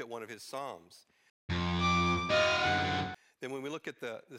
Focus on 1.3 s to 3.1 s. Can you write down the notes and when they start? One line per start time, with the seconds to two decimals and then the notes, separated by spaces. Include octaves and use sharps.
1.50 F2
1.81 D6
2.30 F#4 D#5 F5 F6
2.64 F#2 D3 F#5